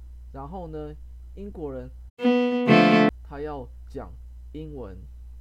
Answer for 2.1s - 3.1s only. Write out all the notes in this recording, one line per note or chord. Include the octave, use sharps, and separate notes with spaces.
B3
D3 F3 A3